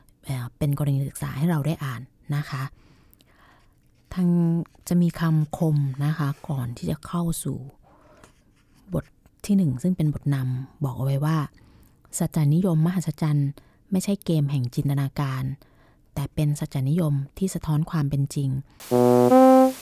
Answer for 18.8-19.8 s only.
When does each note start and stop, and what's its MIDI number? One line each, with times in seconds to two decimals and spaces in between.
18.92 19.28 47
19.31 19.66 60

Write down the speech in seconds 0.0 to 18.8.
เป็นกรณีศึกษาให้เราได้อ่านนะคะทางจะมีคำคมนะคะก่อนที่จะเข้าสู่บทที่หนึ่งซึ่งเป็นบทนำบอกเอาไว้ว่าสัจจานิยมมหัศจรรย์ไม่ใช่เกมแห่งจินตนาการแต่เป็นสัจจานิยมที่สะท้อนความเป็นจริง